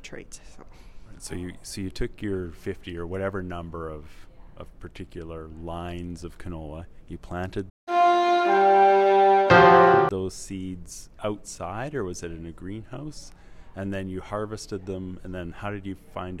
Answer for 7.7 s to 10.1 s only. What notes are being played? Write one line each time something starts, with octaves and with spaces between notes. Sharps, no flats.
F4
G3 G5
F3 F#3 G4 C5